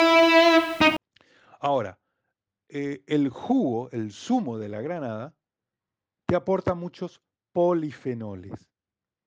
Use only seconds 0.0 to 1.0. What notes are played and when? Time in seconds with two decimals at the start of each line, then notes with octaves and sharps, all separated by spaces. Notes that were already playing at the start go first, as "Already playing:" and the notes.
Already playing: E4
0.81 D#4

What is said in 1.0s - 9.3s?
Ahora, eh, el jugo, el zumo de la granada, te aporta muchos polifenoles.